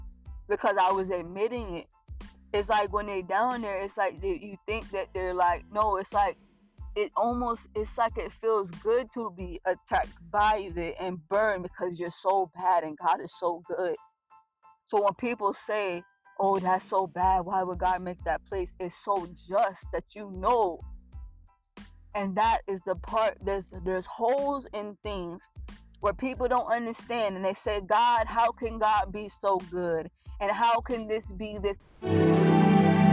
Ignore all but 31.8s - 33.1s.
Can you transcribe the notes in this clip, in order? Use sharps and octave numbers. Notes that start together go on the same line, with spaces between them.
G2 E3 A3 F#4
G4